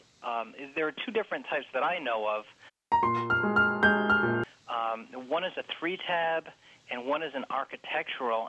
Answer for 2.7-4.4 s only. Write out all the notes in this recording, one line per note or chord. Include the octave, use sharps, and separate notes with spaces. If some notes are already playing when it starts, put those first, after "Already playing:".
A#5
A#2 C6
F6
G#3
F6
G#3 G6
F6
A#2